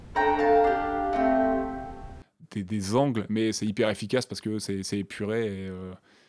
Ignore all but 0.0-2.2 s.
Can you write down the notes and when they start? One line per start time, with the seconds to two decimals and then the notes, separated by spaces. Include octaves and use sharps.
0.15 A3 D4 A4 G5 A#5
0.39 F5 A5
0.64 D4 G4
1.13 A3 C4 G4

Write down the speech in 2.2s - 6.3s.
des, des angles, mais c'est hyper efficace parce que c'est épuré et euh,